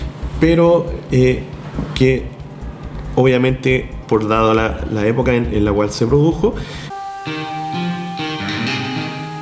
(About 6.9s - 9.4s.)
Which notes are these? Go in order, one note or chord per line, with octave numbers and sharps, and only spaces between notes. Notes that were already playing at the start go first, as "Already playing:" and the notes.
Already playing: G4
D#3
F3
D#3
G2
G#2
A#2
C3 G#4
D#3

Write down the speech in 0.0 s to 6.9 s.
Pero eh, que obviamente, por dado la, la época en, en la cual se produjo,